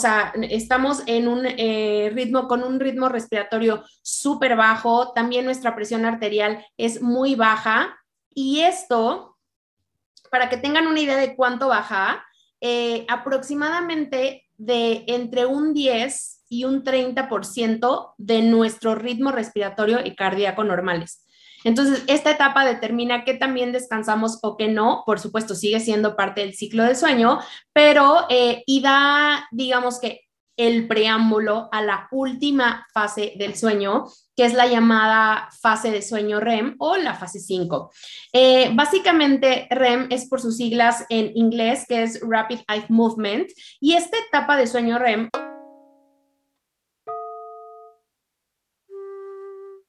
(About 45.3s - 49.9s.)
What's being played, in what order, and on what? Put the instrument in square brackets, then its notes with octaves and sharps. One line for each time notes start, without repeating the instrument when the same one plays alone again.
[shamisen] C#4 D#4
[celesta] A4 F5 D#6
[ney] G4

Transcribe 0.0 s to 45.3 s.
sea, estamos en un eh, ritmo, con un ritmo respiratorio súper bajo, también nuestra presión arterial es muy baja y esto, para que tengan una idea de cuánto baja, eh, aproximadamente de entre un 10 y un 30% de nuestro ritmo respiratorio y cardíaco normales. Entonces, esta etapa determina que también descansamos o que no. Por supuesto, sigue siendo parte del ciclo de sueño, pero eh, y da, digamos que el preámbulo a la última fase del sueño, que es la llamada fase de sueño REM o la fase 5. Eh, básicamente, REM es por sus siglas en inglés, que es Rapid Eye Movement, y esta etapa de sueño REM